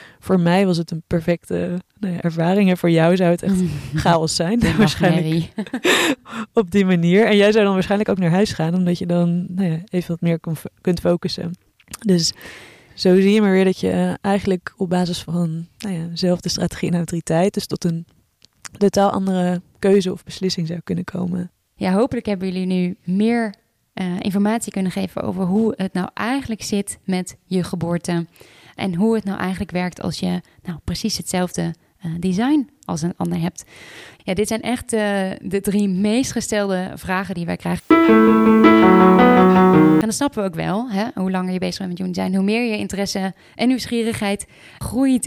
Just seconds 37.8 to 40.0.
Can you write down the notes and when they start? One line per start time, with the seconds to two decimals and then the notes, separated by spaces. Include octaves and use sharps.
37.91 E4
38.08 A3
38.27 A3
38.46 A3
38.64 E4
38.82 F#3
39.00 F#3
39.19 B3
39.37 F#3
39.55 F#3
39.73 D#3